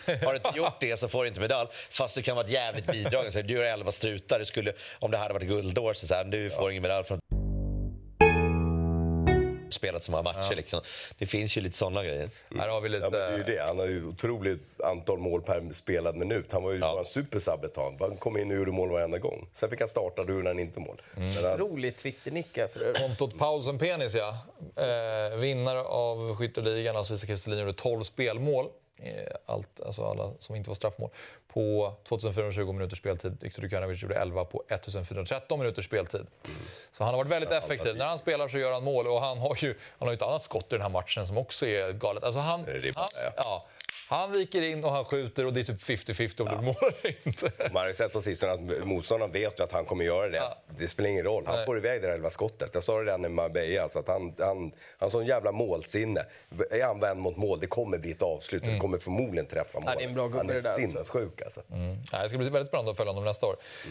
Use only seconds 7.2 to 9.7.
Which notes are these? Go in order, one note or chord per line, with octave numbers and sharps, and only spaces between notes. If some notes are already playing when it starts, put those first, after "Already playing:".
G1
E2 A4 G#5 D#7
C2 F#4